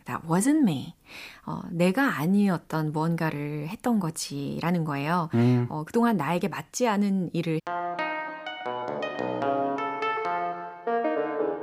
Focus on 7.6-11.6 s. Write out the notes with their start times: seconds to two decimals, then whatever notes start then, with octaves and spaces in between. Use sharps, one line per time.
7.67 F3
7.99 D#4
8.46 F#5
8.66 B2
8.88 D2
9.03 D#5
9.19 B1
9.42 C#3
9.78 A4
10.02 A4
10.25 F3
10.87 A#3
11.04 D#4
11.16 D3
11.39 E2